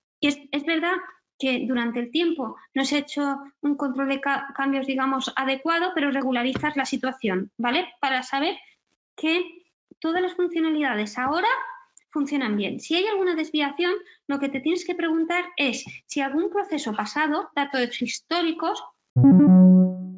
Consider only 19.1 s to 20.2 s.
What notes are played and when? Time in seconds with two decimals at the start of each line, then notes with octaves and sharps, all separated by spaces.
19.16 B2
19.24 C#4
19.31 F#3
19.39 D4
19.47 F#3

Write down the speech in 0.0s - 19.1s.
y es, verdad que durante el tiempo no se ha hecho un control de cambios, digamos, adecuado, pero regularizas la situación, ¿vale? Para saber que todas las funcionalidades ahora funcionan bien. Si hay alguna desviación, lo que te tienes que preguntar es si algún proceso pasado, datos históricos,